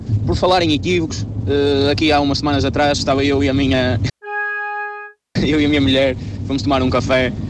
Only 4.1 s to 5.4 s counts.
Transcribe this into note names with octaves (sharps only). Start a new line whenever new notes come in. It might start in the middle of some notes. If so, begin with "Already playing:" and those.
G#4 G#5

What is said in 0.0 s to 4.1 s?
Por falar em equívocos, eh, aqui há umas semanas atrás estava eu e a minha,